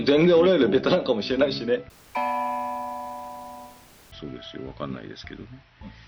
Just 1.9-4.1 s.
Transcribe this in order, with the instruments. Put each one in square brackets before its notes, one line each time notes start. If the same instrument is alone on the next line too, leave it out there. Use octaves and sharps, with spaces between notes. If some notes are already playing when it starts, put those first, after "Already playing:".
[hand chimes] B3 D5 F#5 A5 B5 D7